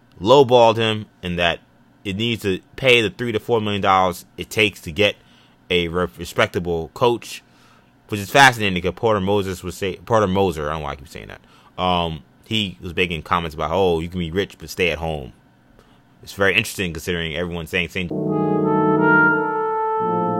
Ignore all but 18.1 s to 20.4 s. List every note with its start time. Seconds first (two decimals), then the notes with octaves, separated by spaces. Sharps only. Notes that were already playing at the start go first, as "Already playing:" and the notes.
Already playing: G2 D#3 F#3 A3
18.27 G#4
18.61 A4
18.95 A#4
19.29 A4
19.96 A#1 A2 F3 G#3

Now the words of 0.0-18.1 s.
lowballed him and that it needs to pay the three to four million dollars it takes to get a respectable coach, which is fascinating because Porter Moses was say Porter Moser. I don't know why I keep saying that. Um, he was making comments about, oh, you can be rich but stay at home. It's very interesting considering everyone's saying St.